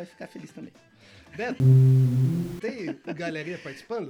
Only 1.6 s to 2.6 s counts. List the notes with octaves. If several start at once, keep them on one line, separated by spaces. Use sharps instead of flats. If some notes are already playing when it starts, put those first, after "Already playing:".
Already playing: C3
B2
C3
E3
F3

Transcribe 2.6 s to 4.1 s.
tem galerinha participando?